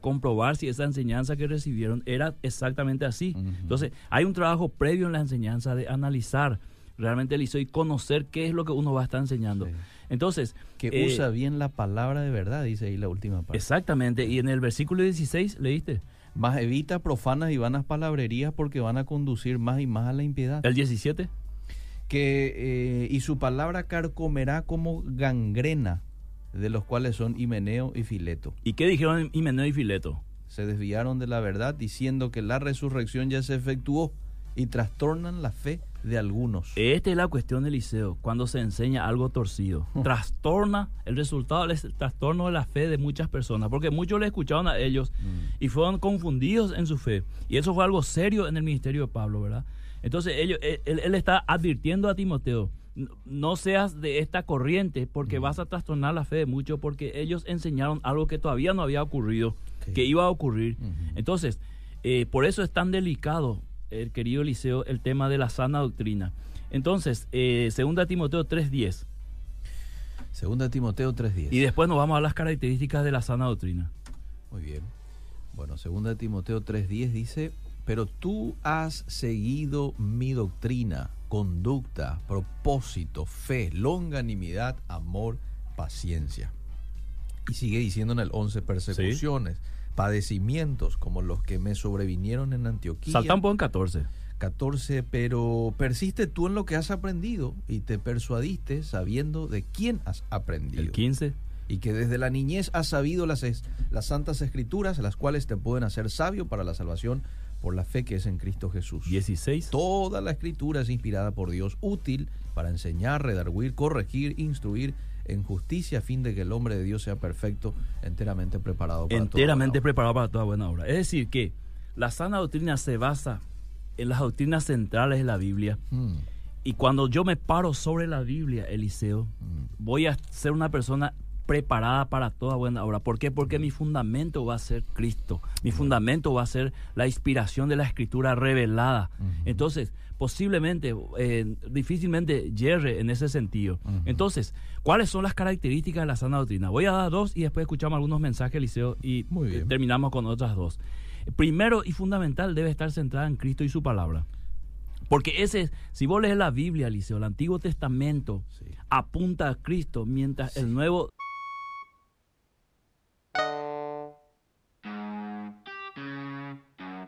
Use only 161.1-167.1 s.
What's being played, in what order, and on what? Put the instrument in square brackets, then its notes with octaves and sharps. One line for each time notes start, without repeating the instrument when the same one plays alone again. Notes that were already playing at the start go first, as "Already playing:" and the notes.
[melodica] C#6
[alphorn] D3 [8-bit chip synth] D#5 F#5
[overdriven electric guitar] G#2
G4
C#3
F#2